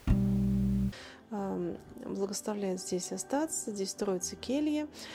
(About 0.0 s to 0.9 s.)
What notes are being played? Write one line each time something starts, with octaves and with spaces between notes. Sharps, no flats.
B1 G3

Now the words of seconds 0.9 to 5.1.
благословляет здесь остаться, здесь строится келья.